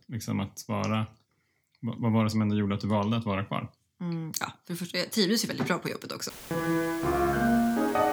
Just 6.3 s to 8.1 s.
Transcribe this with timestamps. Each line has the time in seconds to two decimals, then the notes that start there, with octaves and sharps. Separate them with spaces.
6.51 E3
7.03 C#2 F4 D6
7.33 A#3 F5 F#6 G6
7.76 C#4 D#4 G#4
7.95 D5 D#5 F#5 A5 D#6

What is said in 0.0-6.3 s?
liksom, att vara... va- Vad var det som ändå gjorde att du valde att vara kvar? Mm, ja, för det första, jag trivdes ju väldigt bra på jobbet också.